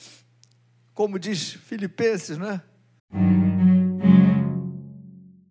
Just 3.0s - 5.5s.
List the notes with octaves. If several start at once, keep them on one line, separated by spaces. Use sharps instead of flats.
G2 D#3 F#3
F#3
F#2 C#3 F3 F#3 G#3